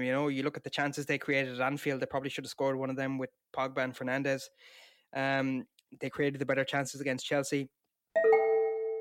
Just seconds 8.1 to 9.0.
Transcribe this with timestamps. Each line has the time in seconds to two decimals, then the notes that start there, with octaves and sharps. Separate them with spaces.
8.16 E5
8.24 A4
8.32 G5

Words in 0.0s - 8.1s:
You know, you look at the chances they created at Anfield; they probably should have scored one of them with Pogba and Fernandes. Um, they created the better chances against Chelsea.